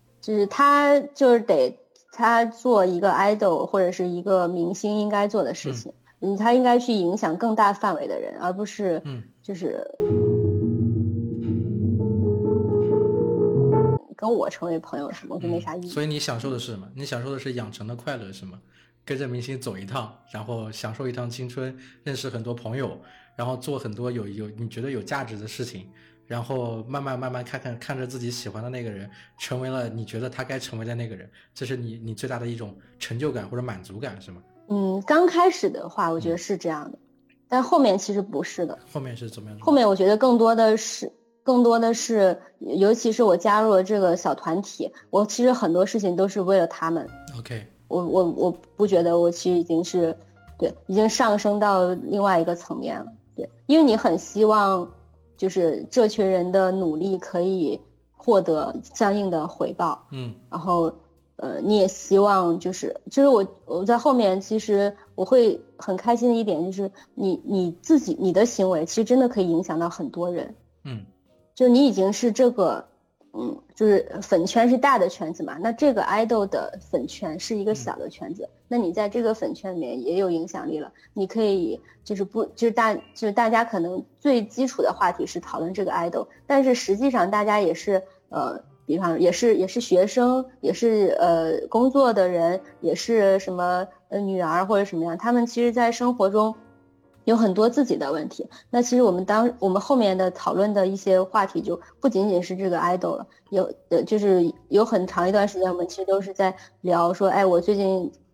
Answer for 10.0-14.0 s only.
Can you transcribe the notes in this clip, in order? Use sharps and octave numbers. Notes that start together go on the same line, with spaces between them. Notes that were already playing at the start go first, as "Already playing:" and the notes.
Already playing: F3 G#4
A#2
A#2
A#2
A#2
A#2
A#2
A#3
F3
A#2
G#3
A#2
G#3 A4
A#2
G#4
G#3
A4
A#2
F3 G#4
A#3 A4
A#3
A#4
F3
A#3 G#4
C3
A#3 A4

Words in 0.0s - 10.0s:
就是他就是得 他做一个 idol 或者是一个明星应该做的事情，嗯，他应该去影响更大范围的人，而不是嗯就是